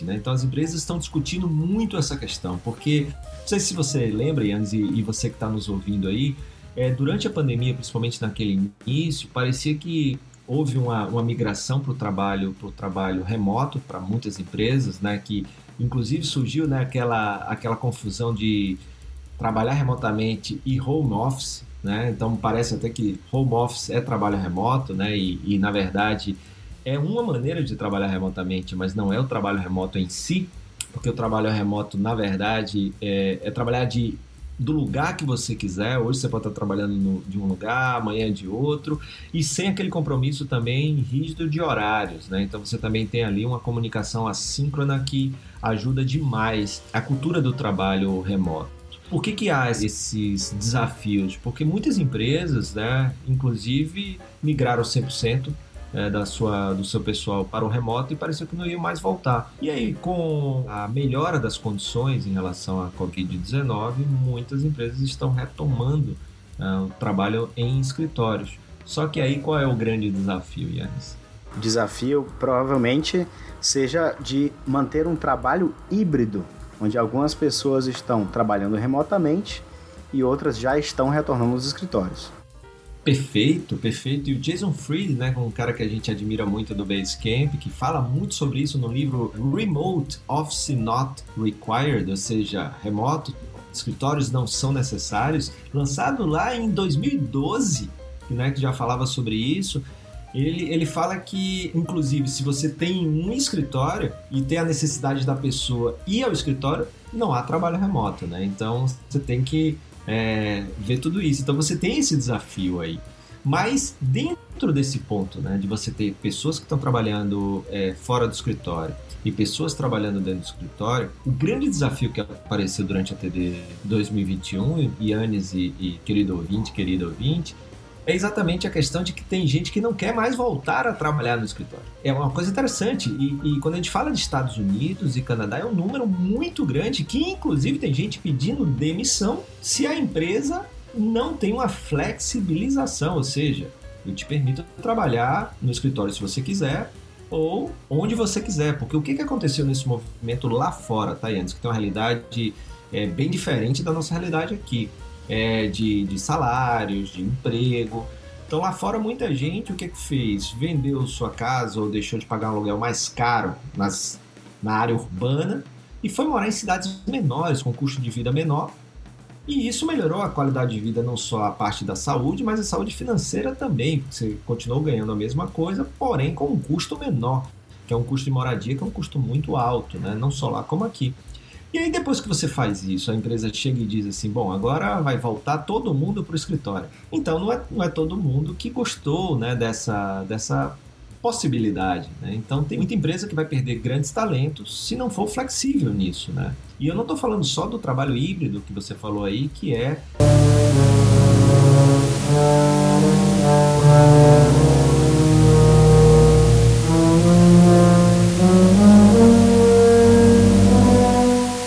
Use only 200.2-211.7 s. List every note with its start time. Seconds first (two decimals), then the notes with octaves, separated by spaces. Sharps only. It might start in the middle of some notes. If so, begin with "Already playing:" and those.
Already playing: B1 A2 D3
200.73 B1 A2 C#3
201.11 C#3
202.26 G1 G2 D3
203.03 D#3
203.42 D3
203.79 C#2 B2 D3
204.56 D#3
205.33 B1 A#2
206.86 A#1 A2 E3
207.24 F3
208.39 G#1 G2 F#3
208.77 G#3
209.16 A#3
209.92 G#1 G2
210.69 B3